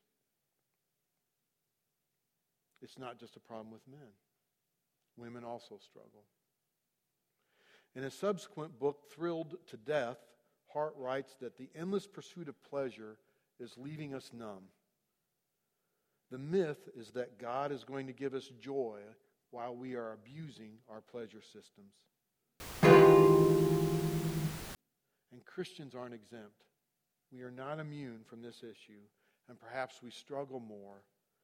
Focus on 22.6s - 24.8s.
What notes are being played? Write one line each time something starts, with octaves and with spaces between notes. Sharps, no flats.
D#3 E3 G#3 F4 G4 B4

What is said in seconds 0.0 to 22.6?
it's not just a problem with men, women also struggle. In a subsequent book, Thrilled to Death, Hart writes that the endless pursuit of pleasure is leaving us numb. The myth is that God is going to give us joy while we are abusing our pleasure systems.